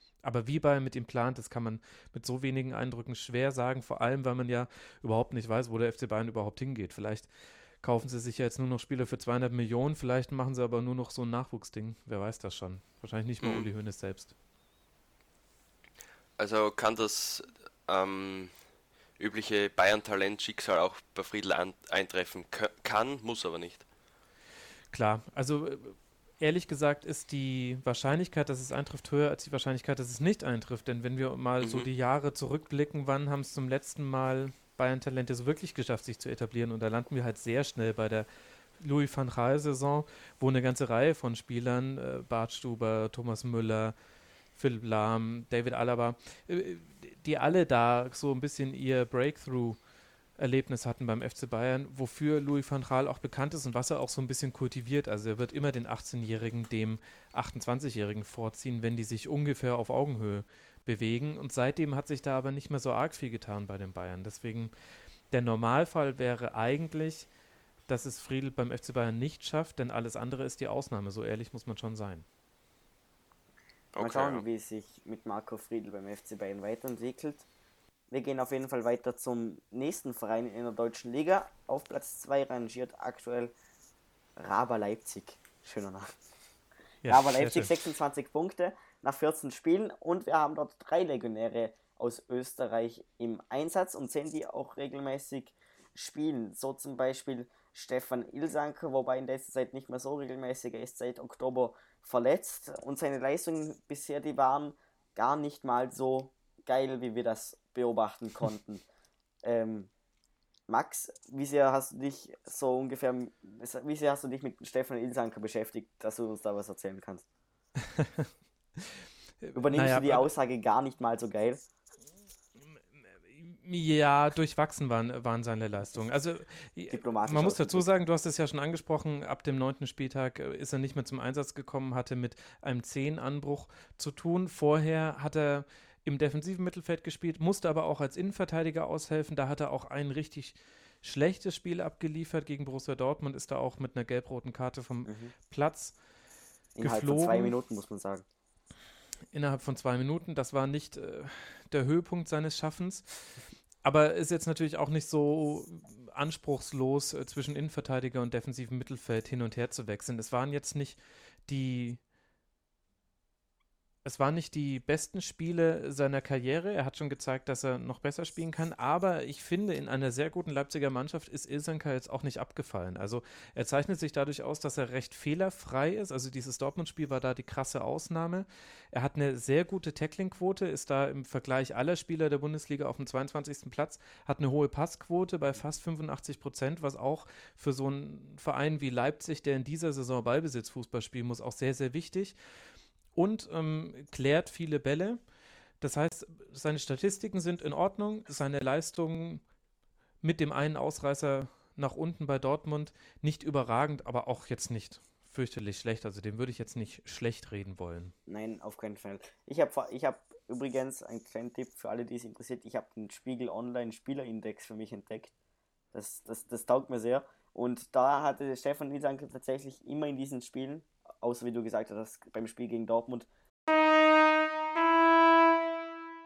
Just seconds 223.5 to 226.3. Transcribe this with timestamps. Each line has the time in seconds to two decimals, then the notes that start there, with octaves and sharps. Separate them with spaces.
223.69 D#4
224.77 E4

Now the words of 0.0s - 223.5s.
Aber wie bei mit ihm plant, das kann man mit so wenigen Eindrücken schwer sagen, vor allem, weil man ja überhaupt nicht weiß, wo der FC Bayern überhaupt hingeht. Vielleicht kaufen sie sich ja jetzt nur noch Spieler für 200 Millionen, vielleicht machen sie aber nur noch so ein Nachwuchsding. Wer weiß das schon. Wahrscheinlich nicht mal mhm. Uli Hoeneß selbst. Also kann das ähm, übliche Bayern-Talent-Schicksal auch bei Friedl eintreffen? kann, muss aber nicht. Klar, also äh, ehrlich gesagt ist die Wahrscheinlichkeit, dass es eintrifft, höher als die Wahrscheinlichkeit, dass es nicht eintrifft. Denn wenn wir mal mhm. so die Jahre zurückblicken, wann haben es zum letzten Mal Bayern Talente so wirklich geschafft, sich zu etablieren? Und da landen wir halt sehr schnell bei der Louis van Gaal-Saison, wo eine ganze Reihe von Spielern, äh, Bart Stuber, Thomas Müller, Philipp Lahm, David Alaba, äh, die alle da so ein bisschen ihr Breakthrough Erlebnis hatten beim FC Bayern, wofür Louis van Gaal auch bekannt ist und was er auch so ein bisschen kultiviert. Also er wird immer den 18-Jährigen dem 28-Jährigen vorziehen, wenn die sich ungefähr auf Augenhöhe bewegen. Und seitdem hat sich da aber nicht mehr so arg viel getan bei den Bayern. Deswegen der Normalfall wäre eigentlich, dass es Friedel beim FC Bayern nicht schafft, denn alles andere ist die Ausnahme. So ehrlich muss man schon sein. Okay. Mal schauen, wie es sich mit Marco Friedl beim FC Bayern weiterentwickelt. Wir gehen auf jeden Fall weiter zum nächsten Verein in der deutschen Liga. Auf Platz 2 rangiert aktuell Raba Leipzig. Schöner Name. Ja, Raba Leipzig 26 Punkte nach 14 Spielen und wir haben dort drei Legionäre aus Österreich im Einsatz und sehen die auch regelmäßig spielen. So zum Beispiel Stefan Ilsanker, wobei in letzter Zeit nicht mehr so regelmäßig, er ist seit Oktober verletzt und seine Leistungen bisher, die waren gar nicht mal so geil, wie wir das beobachten konnten. ähm, Max, wie sehr hast du dich so ungefähr, wie sehr hast du dich mit Stefan Ilsanker beschäftigt, dass du uns da was erzählen kannst? Übernimmst naja, du die Aussage gar nicht mal so geil? Ja, durchwachsen waren, waren seine Leistungen. Also man muss dazu sagen, du hast es ja schon angesprochen, ab dem neunten Spieltag äh, ist er nicht mehr zum Einsatz gekommen, hatte mit einem Zehenanbruch zu tun. Vorher hat er im defensiven Mittelfeld gespielt, musste aber auch als Innenverteidiger aushelfen. Da hat er auch ein richtig schlechtes Spiel abgeliefert gegen Borussia Dortmund, ist da auch mit einer gelb-roten Karte vom mhm. Platz Innerhalb geflogen. von zwei Minuten, muss man sagen innerhalb von zwei Minuten. Das war nicht äh, der Höhepunkt seines Schaffens. Aber ist jetzt natürlich auch nicht so anspruchslos, äh, zwischen Innenverteidiger und defensivem Mittelfeld hin und her zu wechseln. Es waren jetzt nicht die es waren nicht die besten Spiele seiner Karriere. Er hat schon gezeigt, dass er noch besser spielen kann. Aber ich finde, in einer sehr guten Leipziger Mannschaft ist Ilsanka jetzt auch nicht abgefallen. Also er zeichnet sich dadurch aus, dass er recht fehlerfrei ist. Also dieses Dortmund-Spiel war da die krasse Ausnahme. Er hat eine sehr gute Tackling-Quote, ist da im Vergleich aller Spieler der Bundesliga auf dem 22. Platz, hat eine hohe Passquote bei fast 85 Prozent, was auch für so einen Verein wie Leipzig, der in dieser Saison Ballbesitzfußball spielen muss, auch sehr, sehr wichtig und ähm, klärt viele Bälle. Das heißt, seine Statistiken sind in Ordnung, seine Leistungen mit dem einen Ausreißer nach unten bei Dortmund nicht überragend, aber auch jetzt nicht fürchterlich schlecht. Also dem würde ich jetzt nicht schlecht reden wollen. Nein, auf keinen Fall. Ich habe ich hab übrigens einen kleinen Tipp für alle, die es interessiert. Ich habe den Spiegel Online Spielerindex für mich entdeckt. Das, das, das taugt mir sehr. Und da hatte Stefan Niesanke tatsächlich immer in diesen Spielen außer wie du gesagt hast, beim Spiel gegen Dortmund,